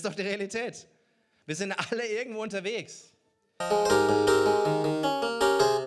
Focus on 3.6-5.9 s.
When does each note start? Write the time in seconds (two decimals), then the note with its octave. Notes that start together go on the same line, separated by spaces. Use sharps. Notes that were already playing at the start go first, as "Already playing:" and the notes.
Already playing: F3 D#5 G5
3.71 G#3
3.85 C5
3.90 G#2 G4 A#4
4.09 G#2
4.27 C4 G4 A#4
4.46 G#3
4.65 D#3
4.84 D#3
5.03 C#4
5.22 A#3
5.41 C#4 G4 A#4
5.60 C3 G#4 C5